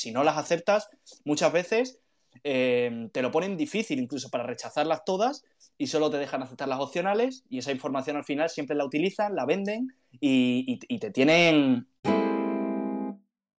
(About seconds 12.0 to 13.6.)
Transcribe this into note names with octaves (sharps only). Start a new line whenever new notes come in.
G3 G#3 A#3 C4 E4 A4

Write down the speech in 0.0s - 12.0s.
si no las aceptas, muchas veces eh, te lo ponen difícil incluso para rechazarlas todas y solo te dejan aceptar las opcionales y esa información al final siempre la utilizan, la venden y, te tienen